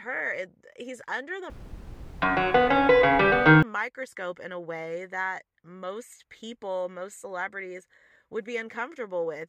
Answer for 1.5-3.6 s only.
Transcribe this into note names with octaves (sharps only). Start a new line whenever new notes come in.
F#2
F#3
B3
C#4
B4
C#3
G3
B3
D#3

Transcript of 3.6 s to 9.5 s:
microscope in a way that most people, most celebrities would be uncomfortable with.